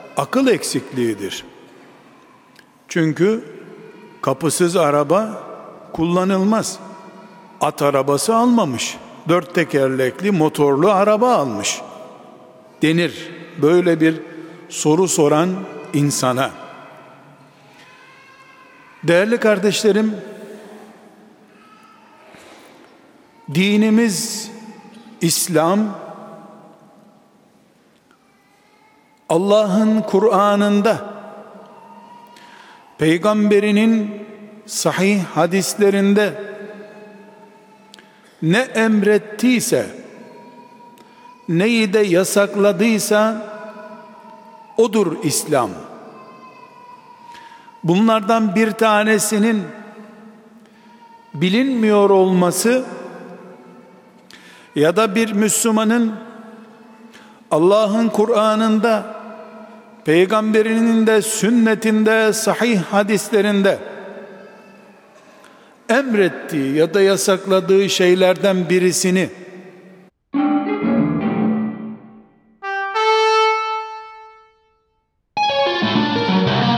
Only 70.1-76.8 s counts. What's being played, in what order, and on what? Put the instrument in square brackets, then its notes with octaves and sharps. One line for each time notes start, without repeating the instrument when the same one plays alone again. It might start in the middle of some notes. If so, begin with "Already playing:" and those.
[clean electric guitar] C#4 D4 G5
G4 G#4
F2 A2 A#3 C#4
E2 D3
B1 A2 A3 G4
[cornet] G4
A4
[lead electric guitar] G#5
C#5
F4
A2
D4
A#4
F#3
C2
A#3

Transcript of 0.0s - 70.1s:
akıl eksikliğidir. Çünkü kapısız araba kullanılmaz at arabası almamış. Dört tekerlekli motorlu araba almış. Denir böyle bir soru soran insana. Değerli kardeşlerim, dinimiz İslam Allah'ın Kur'an'ında peygamberinin sahih hadislerinde ne emrettiyse neyi de yasakladıysa odur İslam. Bunlardan bir tanesinin bilinmiyor olması ya da bir Müslümanın Allah'ın Kur'an'ında peygamberinin de sünnetinde sahih hadislerinde emrettiği ya da yasakladığı şeylerden birisini